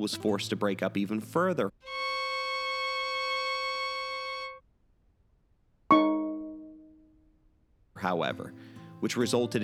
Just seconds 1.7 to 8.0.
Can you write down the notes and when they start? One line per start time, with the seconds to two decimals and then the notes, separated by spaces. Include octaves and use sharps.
1.87 C5 C#6
5.91 D#4 C#6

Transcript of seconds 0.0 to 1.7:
was forced to break up even further,